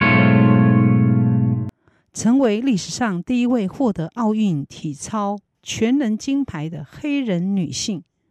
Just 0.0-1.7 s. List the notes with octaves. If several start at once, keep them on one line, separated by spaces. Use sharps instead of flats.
B1 G#2 A3 F4 C#5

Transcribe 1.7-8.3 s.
成为历史上第一位获得奥运体操全能金牌的黑人女性，